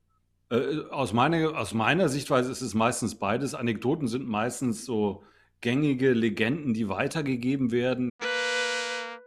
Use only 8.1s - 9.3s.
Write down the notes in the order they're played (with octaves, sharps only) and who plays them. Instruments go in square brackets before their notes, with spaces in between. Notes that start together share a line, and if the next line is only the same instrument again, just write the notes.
[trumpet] A#3 [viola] B4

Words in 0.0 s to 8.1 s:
Äh, aus, meiner, aus meiner Sichtweise ist es meistens beides. Anekdoten sind meistens so gängige Legenden, die weitergegeben werden.